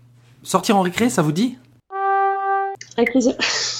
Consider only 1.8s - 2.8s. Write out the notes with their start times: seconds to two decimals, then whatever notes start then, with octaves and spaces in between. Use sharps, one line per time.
1.92 G4
2.34 G4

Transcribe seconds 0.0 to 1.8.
sortir en récré, ça vous dit?